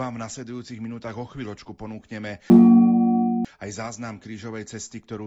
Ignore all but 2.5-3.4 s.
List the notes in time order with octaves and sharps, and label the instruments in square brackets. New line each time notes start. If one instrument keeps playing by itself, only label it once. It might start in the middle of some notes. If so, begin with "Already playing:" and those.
Already playing: [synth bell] F#3 A#3 F4 F#5